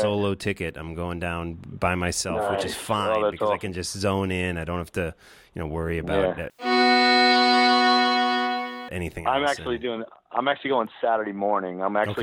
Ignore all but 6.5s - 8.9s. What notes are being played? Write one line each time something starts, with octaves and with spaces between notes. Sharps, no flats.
B3 F#4